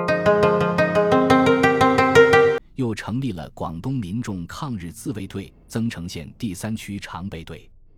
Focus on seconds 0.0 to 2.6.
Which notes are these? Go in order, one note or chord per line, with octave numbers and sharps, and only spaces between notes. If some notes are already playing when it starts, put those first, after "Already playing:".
Already playing: F3 G#3
D#4
G#3
F3
F3
D#4
G#3
C4
C4
A#4
G4
C4
C4
A#4
G4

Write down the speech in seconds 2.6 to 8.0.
又成立了广东民众抗日自卫队增城县第三区常备队。